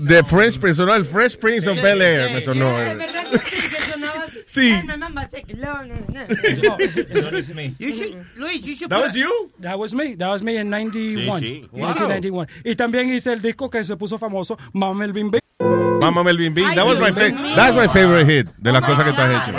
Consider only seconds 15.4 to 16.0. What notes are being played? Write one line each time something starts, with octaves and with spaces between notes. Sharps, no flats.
A2 F3 B4
C5
B4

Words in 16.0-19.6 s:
Mama Melvin. Ay, That was my Dios fa- mío. That's my favorite hit de las cosas que tú has hecho.